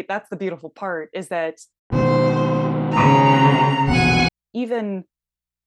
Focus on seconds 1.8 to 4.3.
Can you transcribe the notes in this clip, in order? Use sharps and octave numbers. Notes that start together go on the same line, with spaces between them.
B2 D#3 G#3 C5
C#3 A#5
A#1 E2 B2 F#5 G#5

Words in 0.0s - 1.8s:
That's the beautiful part is that